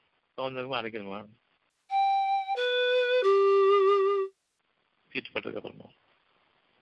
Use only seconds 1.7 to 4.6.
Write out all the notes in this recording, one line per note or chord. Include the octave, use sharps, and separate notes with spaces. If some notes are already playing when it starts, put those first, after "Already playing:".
G5
B4
G4